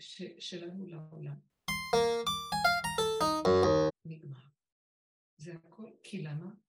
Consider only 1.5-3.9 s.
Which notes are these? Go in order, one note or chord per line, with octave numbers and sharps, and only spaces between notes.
C6
A#3
D6
G#5
F5
A#5
A4
D#4
F#2
D#2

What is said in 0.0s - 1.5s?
שלנו לעולם.